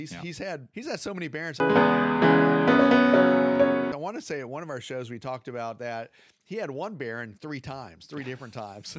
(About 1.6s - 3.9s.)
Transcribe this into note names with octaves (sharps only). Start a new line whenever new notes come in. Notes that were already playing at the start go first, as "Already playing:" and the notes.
Already playing: E2 C#3 E3 G#4 B4
G#3
E2 B3
C#3 E3 G#3
F#2 B3
C#4
B3
C#3 F#3 C#4
F#2 C#5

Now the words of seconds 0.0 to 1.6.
He's Yeah. he's had he's had so many barons.